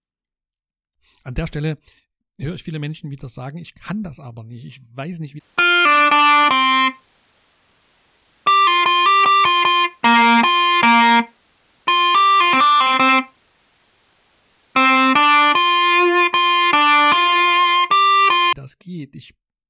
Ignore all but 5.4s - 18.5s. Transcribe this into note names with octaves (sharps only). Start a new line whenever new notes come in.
F4
D4
D4
C4
G4
F4
F4
G4
G4
F4
F4
A#3
F4
A#3
F4
G4
F4
C4
D4
C4
C4
C4
D4
F4
F4
D4
F4
G4
F4